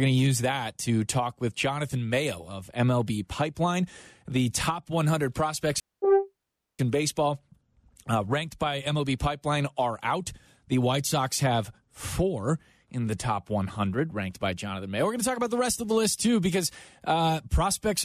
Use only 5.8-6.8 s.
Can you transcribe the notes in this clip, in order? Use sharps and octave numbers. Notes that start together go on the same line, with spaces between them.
G4